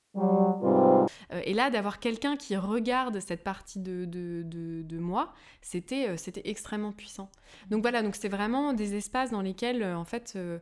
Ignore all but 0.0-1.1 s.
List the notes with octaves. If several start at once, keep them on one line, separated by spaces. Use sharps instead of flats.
F#3 G3
G#2 C3 G3 C4 F4 B4